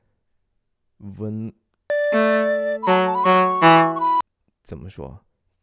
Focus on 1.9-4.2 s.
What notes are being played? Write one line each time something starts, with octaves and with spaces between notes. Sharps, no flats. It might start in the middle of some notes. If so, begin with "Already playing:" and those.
Already playing: D5
A3
B5
F#3 A5
A5
B5
F#3 C#6
E3
C#6
B5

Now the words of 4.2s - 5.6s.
怎么说，